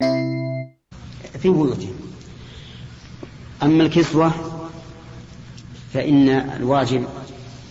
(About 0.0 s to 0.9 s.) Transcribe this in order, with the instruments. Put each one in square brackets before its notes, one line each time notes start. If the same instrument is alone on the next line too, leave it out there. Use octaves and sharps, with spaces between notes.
[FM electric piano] C3 E4 C7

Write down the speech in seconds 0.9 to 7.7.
في بيوتهم. أما الكسوة فإن الواجب